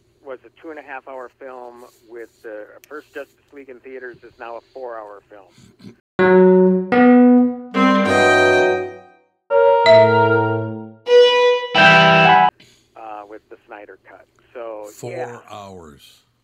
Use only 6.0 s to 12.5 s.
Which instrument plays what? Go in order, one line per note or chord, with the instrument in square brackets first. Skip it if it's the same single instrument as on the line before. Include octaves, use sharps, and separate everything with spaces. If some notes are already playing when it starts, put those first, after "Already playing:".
[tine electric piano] F#3
B3
[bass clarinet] G3 [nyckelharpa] C4
[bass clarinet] G2 [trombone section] E3 F#3 F#4 [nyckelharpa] D#5 G5
[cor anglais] A#4 [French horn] C#5
[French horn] A2 [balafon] E5
[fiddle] B4
[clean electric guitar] E3 G3 E4 [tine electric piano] G5 G6
[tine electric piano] F#5 G#5 B5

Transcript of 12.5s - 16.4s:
uh, with the Snyder cut. So Four yeah, hours.